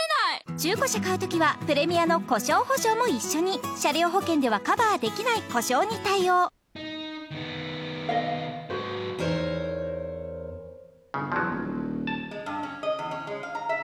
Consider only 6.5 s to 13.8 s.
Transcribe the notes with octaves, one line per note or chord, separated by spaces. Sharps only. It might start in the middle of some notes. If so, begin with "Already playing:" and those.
D#4
D#3 B3
D#5 F5
G#2 F#4 B4 C5
E2 D#4 A#4 C5 C#5
G1 C#3
E2 F3 F#3
D#1
A5
G#3
G2
C#4
D#5
E2
C#4
G#3
F5
A#5
E5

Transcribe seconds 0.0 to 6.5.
られない。中古車買うときはプレミアの故障保証も一緒に。車両保険ではカバーできない故障に対応。